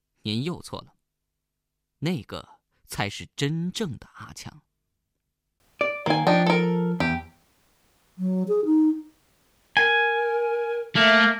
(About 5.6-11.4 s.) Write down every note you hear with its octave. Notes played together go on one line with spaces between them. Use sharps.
D5
D#3 A#3 A#4 G#5
F3 D4 D#4 G5
A4 A#4
E2 G4
F#3
G#4
D#4
A#4 G#5
A3 A#3 E5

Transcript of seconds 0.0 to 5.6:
您又错了，那个才是真正的阿强。